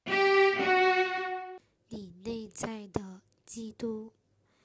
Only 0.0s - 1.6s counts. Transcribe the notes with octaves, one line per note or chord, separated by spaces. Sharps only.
G4
F#4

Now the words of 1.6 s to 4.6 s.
你内在的基督。